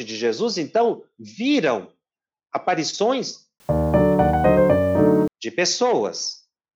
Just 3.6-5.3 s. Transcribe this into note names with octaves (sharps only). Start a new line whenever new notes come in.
D#2 D5
D3 F#3 D5
D#2 D5 F#5
F#5
D3 F#3 C5 D#5
C5
F#2 D5
D3 F#3 A3 D#4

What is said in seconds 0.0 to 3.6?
de Jesus, então, viram aparições